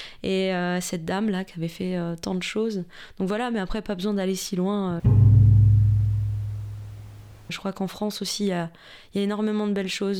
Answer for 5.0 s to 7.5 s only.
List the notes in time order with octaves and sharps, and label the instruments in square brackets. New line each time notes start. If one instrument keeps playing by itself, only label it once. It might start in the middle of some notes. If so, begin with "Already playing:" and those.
[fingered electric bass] B1 G#2 C3